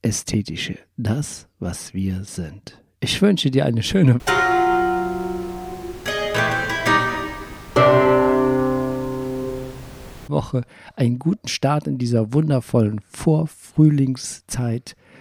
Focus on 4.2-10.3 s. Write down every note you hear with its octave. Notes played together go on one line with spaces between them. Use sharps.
F#3 F4 F#5
G#4 D#5
E3 A3 G4
C5
E4
G3 D#4
C3 D4